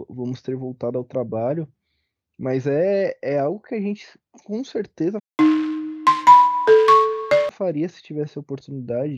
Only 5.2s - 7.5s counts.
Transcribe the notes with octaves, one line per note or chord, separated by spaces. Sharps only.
D#4
C6
B5
A4
C#6
D5